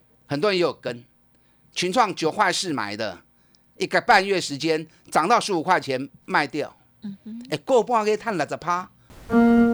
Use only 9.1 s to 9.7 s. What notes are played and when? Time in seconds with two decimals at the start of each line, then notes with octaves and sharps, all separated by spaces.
9.31 A#3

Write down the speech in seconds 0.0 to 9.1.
很多人也有跟。群创九块四买的，一个半月时间涨到十五块钱卖掉，嗯哼，哎，过半可以赚六十趴，